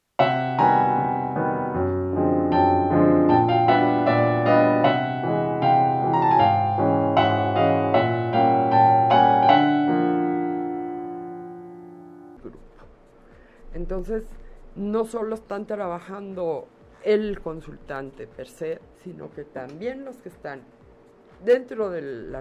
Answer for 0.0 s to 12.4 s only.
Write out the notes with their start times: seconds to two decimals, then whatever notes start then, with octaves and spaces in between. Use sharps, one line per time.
0.19 C3 E5 F#5
0.58 D#3 G3 B3 G#5 A#5
0.97 C3
1.36 D#3 G3 B3
1.74 F#2
2.13 D3 F3 G#3 C4
2.52 F#2 G5 A5
2.90 D3 F3 G#3 C4
3.29 A#2 G5 A5
3.48 F5 G5
3.68 G3 B3 D4 E5 F#5
4.06 A#2 D5 E5
4.45 G3 B3 D4 D#5 F5
4.84 C3 E5 F#5
5.23 E3 G#3
5.62 C3 F5 G5
6.01 E3 G#3
6.13 A#5
6.22 A5
6.31 G#5
6.39 G#2 F5 G5
6.78 E3 G#3 C#4
7.17 G#2 E5 F#5
7.56 E3 G#3 C#4 D#5 F5
7.94 A#2 E5 F#5
8.33 G3 A#3 C#4 F5 G5
8.71 A#2 G5 A5
9.10 G3 A#3 C#4 F#5 G#5
9.43 G5
9.49 D3 E5 F#5
9.88 F3 A#3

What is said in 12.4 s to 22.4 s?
grupo. Entonces, no solo están trabajando el consultante per se, sino que también los que están dentro de la